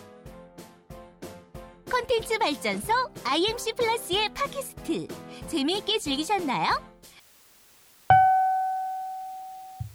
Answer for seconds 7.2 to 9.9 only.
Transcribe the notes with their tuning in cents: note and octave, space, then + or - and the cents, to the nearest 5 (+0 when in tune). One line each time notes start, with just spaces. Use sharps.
F#5 +35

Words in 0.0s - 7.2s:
콘텐츠 발전소 IMC 플러스의 팟캐스트 재미있게 즐기셨나요?